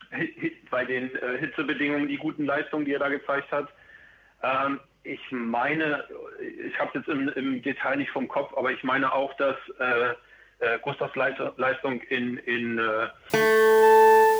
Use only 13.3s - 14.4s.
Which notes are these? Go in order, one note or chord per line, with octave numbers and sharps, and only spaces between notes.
A3
A5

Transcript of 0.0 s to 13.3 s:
bei den äh, Hitzebedingungen, die guten Leistungen, die er da gezeigt hat. Ähm, ich meine, ich habe es jetzt im, im, Detail nicht vom Kopf, aber ich meine auch, dass äh, äh, Gustavs Leistung in, in, äh,